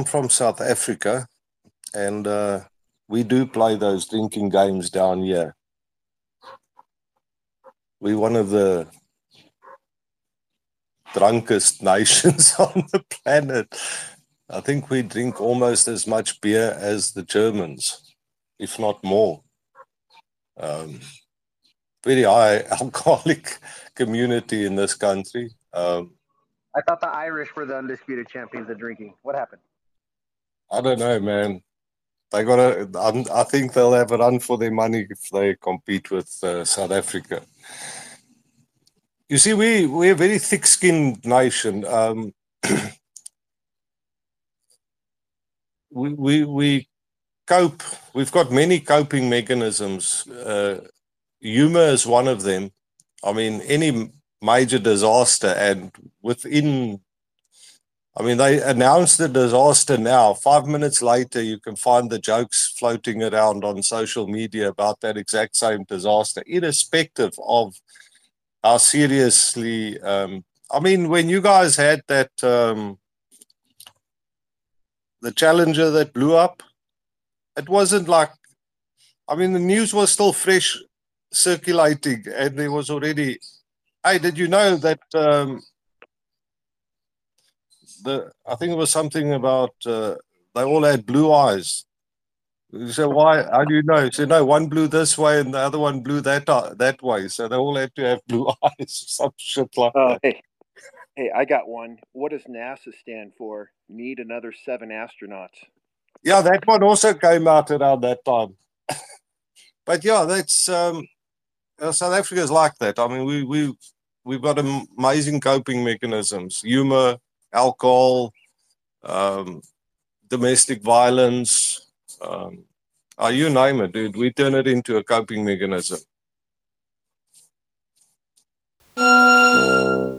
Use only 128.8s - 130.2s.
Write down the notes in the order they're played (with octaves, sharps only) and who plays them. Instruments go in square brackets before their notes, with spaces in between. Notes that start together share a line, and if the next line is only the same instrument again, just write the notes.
[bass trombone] B3 [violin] F6
[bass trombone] C2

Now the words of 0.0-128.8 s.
from South Africa, and uh, we do play those drinking games down here. We're one of the drunkest nations on the planet. I think we drink almost as much beer as the Germans, if not more. Um, very high alcoholic community in this country. Um, I thought the Irish were the undisputed champions of drinking. What happened? I don't know, man. They got to. I think they'll have a run for their money if they compete with uh, South Africa. You see, we we're a very thick-skinned nation. Um, we we we cope. We've got many coping mechanisms. Uh, humor is one of them. I mean, any major disaster and within I mean, they announce the disaster now. Five minutes later, you can find the jokes floating around on social media about that exact same disaster, irrespective of how seriously. Um, I mean, when you guys had that, um, the Challenger that blew up, it wasn't like, I mean, the news was still fresh circulating and there was already Hey, did you know that um, the I think it was something about uh, they all had blue eyes. You said why? How do you know? He said no, one blew this way and the other one blew that uh, that way. So they all had to have blue eyes, some shit like uh, that. Hey, hey, I got one. What does NASA stand for? Need another seven astronauts. Yeah, that one also came out around that time. but yeah, that's um, South Africa is like that. I mean, we we we've got amazing coping mechanisms humor alcohol um, domestic violence um, uh, you name it dude we turn it into a coping mechanism